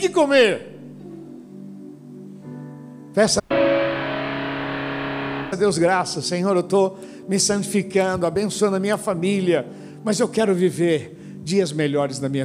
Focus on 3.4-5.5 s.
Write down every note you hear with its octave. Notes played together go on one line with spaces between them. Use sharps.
C#3 C#4 D#4 E4